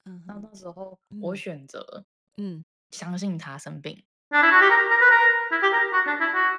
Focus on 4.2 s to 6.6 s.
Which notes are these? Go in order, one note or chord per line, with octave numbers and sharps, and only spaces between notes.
D4
E4
F#4
G4
A#4
A#4
B4
A#4
E4
G4
A#4
F#4
D4
E4
F#4